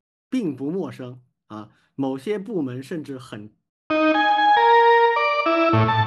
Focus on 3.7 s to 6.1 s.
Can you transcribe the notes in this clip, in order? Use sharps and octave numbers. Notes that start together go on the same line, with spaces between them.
D#4
G#5
G#5
A#4
D5
E4
A2
A5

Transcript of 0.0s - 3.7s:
并不陌生。啊，某些部门甚至很